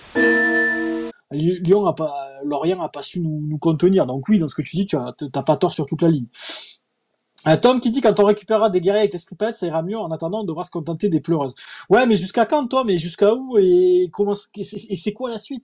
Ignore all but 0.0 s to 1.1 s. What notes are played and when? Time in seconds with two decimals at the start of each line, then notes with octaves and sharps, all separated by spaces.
0.15 A#3 E4 A#4 A6